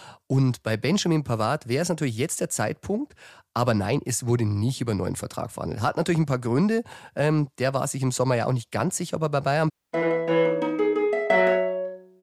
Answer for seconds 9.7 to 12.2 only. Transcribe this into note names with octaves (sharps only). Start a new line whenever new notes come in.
E3 E5
E5
E3 C#5
D#4
D#4
G#4
G#4
E5
F#3 E5
C#5